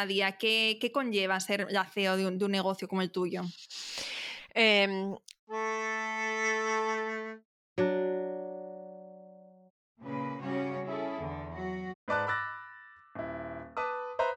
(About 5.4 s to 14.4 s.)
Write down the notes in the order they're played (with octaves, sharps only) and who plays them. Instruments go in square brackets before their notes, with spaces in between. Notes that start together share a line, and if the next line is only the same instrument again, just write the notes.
[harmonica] A3 A4
[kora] F#3 D4
[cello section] A#2 C#3 A#3 B4
C#3 G3 C#4 F#4 C#5
C#4 E4 G#4 A4
E2 D3
F#3 F#4
[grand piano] G#2 B4 D5 A5 F#6
B5 D6 E6 F#6 A6 A#6
D#1 E4
B4 A5 B5 D6 D#6
B4 C5 E5 A#5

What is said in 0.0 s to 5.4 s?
a día? ¿Qué, conlleva ser la CEO de un, de un negocio como el tuyo? Eh,